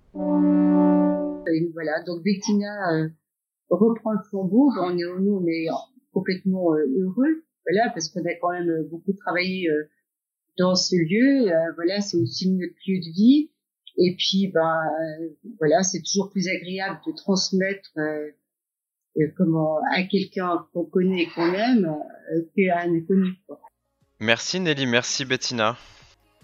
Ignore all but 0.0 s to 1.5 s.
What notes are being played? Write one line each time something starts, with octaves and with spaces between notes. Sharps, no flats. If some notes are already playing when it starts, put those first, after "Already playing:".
F#3 D4